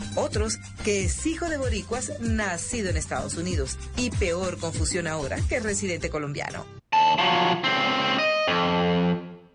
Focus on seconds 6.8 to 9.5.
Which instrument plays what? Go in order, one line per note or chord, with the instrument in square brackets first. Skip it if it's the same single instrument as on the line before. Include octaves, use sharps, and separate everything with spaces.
[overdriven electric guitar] D#2 A5
F3 F#3
C#2 C4
D#5
F2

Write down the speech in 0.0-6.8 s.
otros que es hijo de boricuas nacido en Estados Unidos y peor confusión ahora que es residente colombiano.